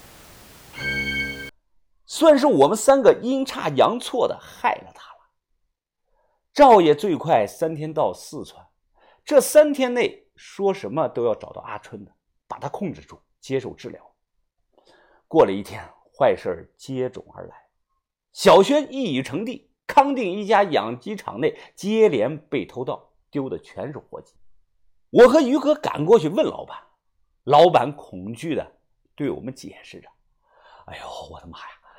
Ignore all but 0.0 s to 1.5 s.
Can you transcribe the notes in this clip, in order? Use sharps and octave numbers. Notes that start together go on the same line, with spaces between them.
C#2 G6 C#7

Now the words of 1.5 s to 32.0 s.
算是我们三个阴差阳错的害了他了。赵爷最快三天到四川，这三天内说什么都要找到阿春的。把他控制住，接受治疗。过了一天，坏事接踵而来。小轩一语成地，康定一家养鸡场内接连被偷盗，丢的全是活鸡。我和于哥赶过去问老板，老板恐惧的对我们解释着：“哎呦，我的妈呀！